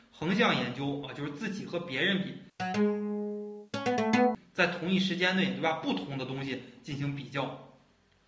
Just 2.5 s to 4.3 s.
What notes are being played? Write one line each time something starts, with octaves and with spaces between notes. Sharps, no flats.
F#3
G#3
C#4
B3
A3
B3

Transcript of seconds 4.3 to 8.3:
在同一时间内，对吧？不同的东西进行比较。